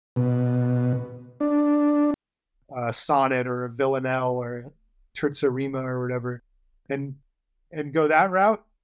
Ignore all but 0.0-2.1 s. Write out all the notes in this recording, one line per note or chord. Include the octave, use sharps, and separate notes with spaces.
B2
D4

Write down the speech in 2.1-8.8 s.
a sonnet or a villanelle or a terza rima or whatever, and and go that route.